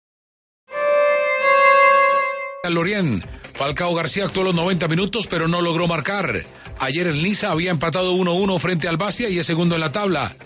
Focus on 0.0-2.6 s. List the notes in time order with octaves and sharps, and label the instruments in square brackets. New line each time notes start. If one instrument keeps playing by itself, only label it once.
[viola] C5 [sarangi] D5
[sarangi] C#5